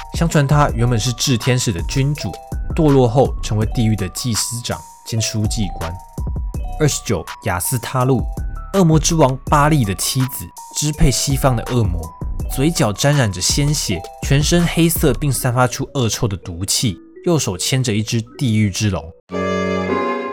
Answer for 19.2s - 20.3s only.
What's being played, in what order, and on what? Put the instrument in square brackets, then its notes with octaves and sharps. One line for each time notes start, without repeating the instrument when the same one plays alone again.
[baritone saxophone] F#2 [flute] G#4 [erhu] D5
[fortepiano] G3 B3 C#4 [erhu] F4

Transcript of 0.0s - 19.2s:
相传他原本是炽天使的君主，堕落后成为地狱的祭司长兼书记官。二十九，雅斯他路，恶魔之王巴利的妻子，支配西方的恶魔，嘴角沾染着鲜血，全身黑色并散发出恶臭的毒气，右手牵着一只地狱之龙。